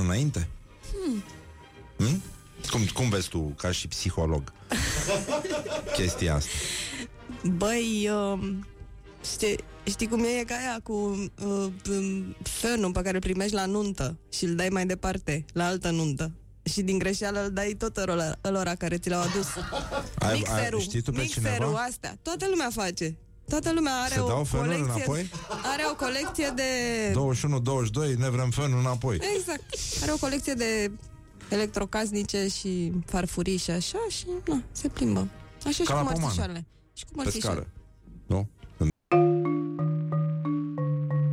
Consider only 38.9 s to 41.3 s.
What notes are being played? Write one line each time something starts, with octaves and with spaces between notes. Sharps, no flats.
D#3 F4 F5
D4
D#3
D#3
D4
D3
D3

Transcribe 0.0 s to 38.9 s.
înainte? Hmm. Hmm? Cum, cum vezi tu, ca și psiholog, chestia asta? Băi, uh, știi, știi cum e ca aia cu uh, um, fönul pe care îl primești la nuntă și îl dai mai departe, la altă nuntă. Și din greșeală îl dai tot ălora, ălora care ți l-au adus. Ai- mixerul, ai- știi tu pe mixerul, cineva? astea. Toată lumea face. Toată lumea are Se o dau fönuri colecție. înapoi? Are o colecție de 21-22, ne vrem fân înapoi. Exact. Are o colecție de electrocasnice și farfurii și așa și na, se plimbă. Așa și Ca cu la pomană. mărțișoarele. Și cu Pe mărțișoarele. Scară.